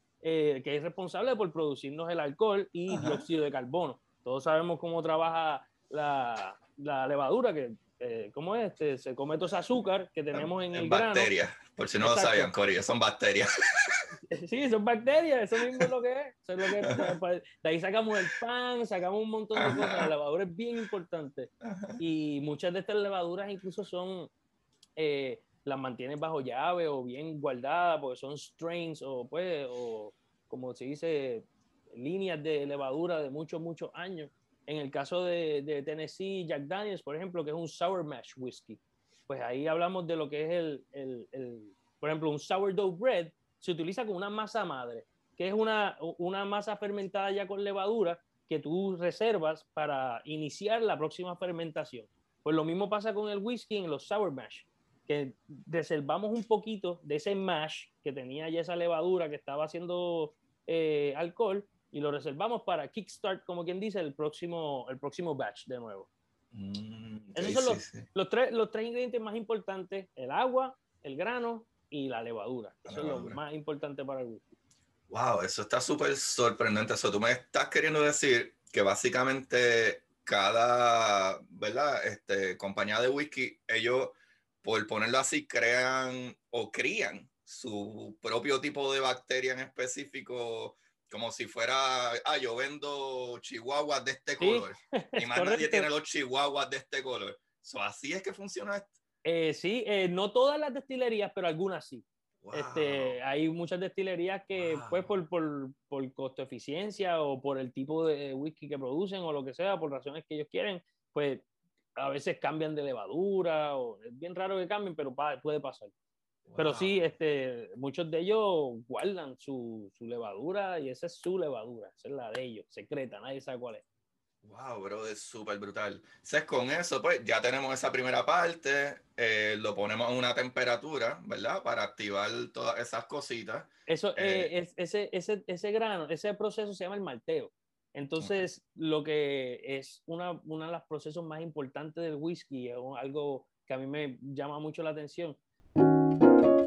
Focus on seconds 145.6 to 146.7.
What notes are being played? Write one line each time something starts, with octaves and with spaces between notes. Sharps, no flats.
D#3 C#4 F#4
B3 C#4 D#4 F4 A#4 C5
C#4 F4 C#5 D#5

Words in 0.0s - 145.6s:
eh, que es responsable por producirnos el alcohol y dióxido de carbono. Todos sabemos cómo trabaja la, la levadura, que eh, ¿cómo es? Este, se come todo ese azúcar que tenemos en, en el bacterias, por si no lo sabían, Corea, son bacterias. Sí, son bacterias, eso mismo es lo que es. Eso es lo que pues, de ahí sacamos el pan, sacamos un montón de cosas. La levadura es bien importante. Y muchas de estas levaduras incluso son, eh, las mantienen bajo llave o bien guardadas porque son strains o pues, o como se dice, líneas de levadura de muchos, muchos años. En el caso de, de, Tennessee, Jack Daniels, por ejemplo, que es un sour mash whiskey, pues ahí hablamos de lo que es el, el, el por ejemplo, un sourdough bread se utiliza con una masa madre, que es una, una masa fermentada ya con levadura que tú reservas para iniciar la próxima fermentación. Pues lo mismo pasa con el whisky en los sour mash, que reservamos un poquito de ese mash que tenía ya esa levadura que estaba haciendo eh, alcohol y lo reservamos para kickstart, como quien dice, el próximo, el próximo batch de nuevo. Mm, Esos son los, los, tres, los tres ingredientes más importantes, el agua, el grano y la levadura. Eso es lo más importante para el whisky. Wow, eso está súper sorprendente. Eso tú me estás queriendo decir que básicamente cada, ¿verdad? Este, compañía de whisky, ellos, por ponerlo así, crean o crían su propio tipo de bacteria en específico como si fuera, ah, yo vendo chihuahuas de este color. y más nadie tiene los chihuahuas de este color. así es que funciona esto. Eh, sí, eh, no todas las destilerías, pero algunas sí. Este, hay muchas destilerías que, pues, por, por, por, costo eficiencia o por el tipo de whisky que producen o lo que sea, por razones que ellos quieren, pues a veces cambian de levadura o es bien raro que cambien, pero puede pasar. Pero sí, este, muchos de ellos guardan su, su, levadura y esa es su levadura, esa es la de ellos, secreta, nadie sabe cuál es. Wow, bro, es súper brutal. Entonces, con eso, pues ya tenemos esa primera parte, eh, lo ponemos a una temperatura, ¿verdad? Para activar todas esas cositas. Eso, eh, eh, es, ese, ese, ese grano, ese proceso se llama el malteo. Entonces, lo que es una, uno de los procesos más importantes del whisky, es algo que a mí me llama mucho la atención,